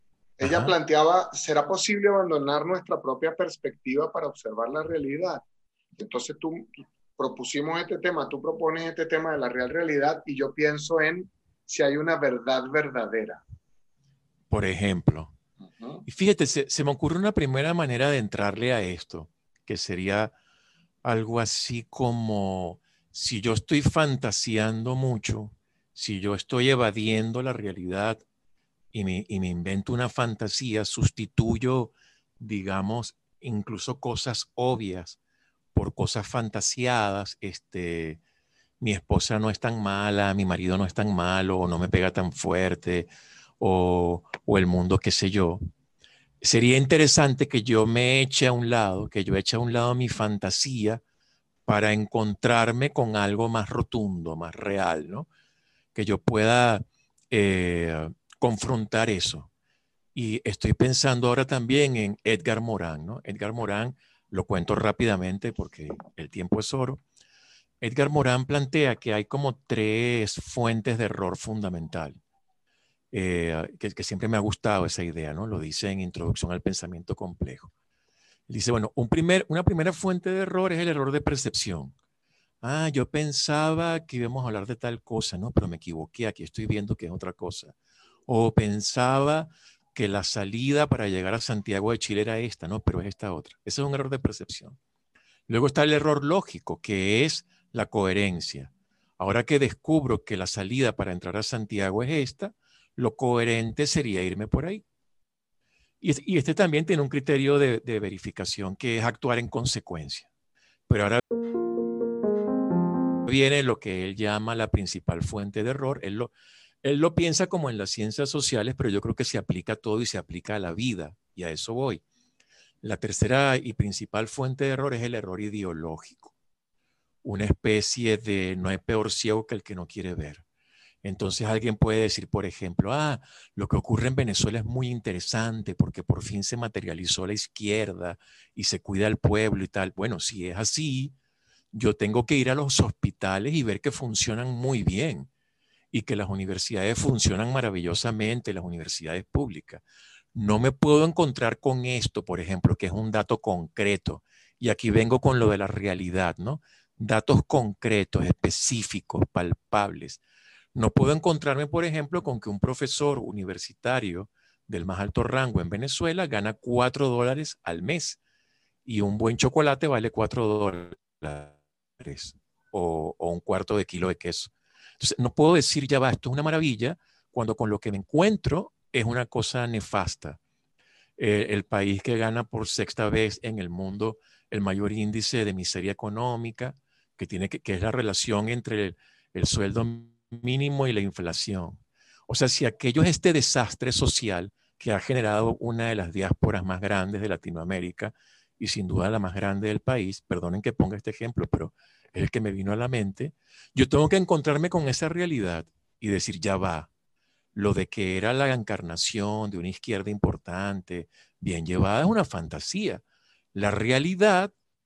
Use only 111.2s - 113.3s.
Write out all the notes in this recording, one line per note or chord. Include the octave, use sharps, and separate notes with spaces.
A#3
F4
A#3
A#3
G#3
C4
F3
C4